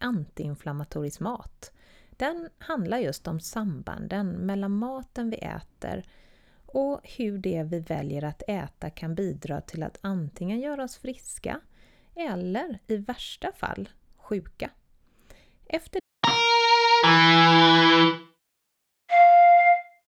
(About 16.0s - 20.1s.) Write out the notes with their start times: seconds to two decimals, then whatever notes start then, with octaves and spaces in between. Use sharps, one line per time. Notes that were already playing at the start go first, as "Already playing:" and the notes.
16.24 A#4
17.04 E3
19.10 F5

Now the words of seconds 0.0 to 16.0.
antiinflammatorisk mat. Den handlar just om sambanden mellan maten vi äter och hur det vi väljer att äta kan bidra till att antingen göra oss friska eller i värsta fall sjuka. Efter